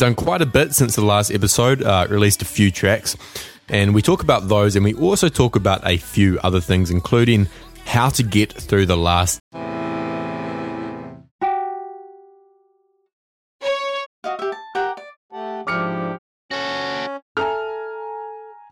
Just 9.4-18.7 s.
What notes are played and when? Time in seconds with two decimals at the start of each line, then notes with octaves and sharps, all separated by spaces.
9.54 E2 A2 C3 E3
11.41 F#4 G4
13.62 C#5
14.24 F#4 D#5 F5
14.39 G4 E5
14.52 A5
14.75 G4 A#4 F#5 G5
14.97 D5
15.32 A3 G4 F#5 A5
15.67 G#2 F3 D4 E4 G4 D6 F6 C#7
16.51 C#4 F#4 A4
17.37 A4 E5 G#5 A#5 F6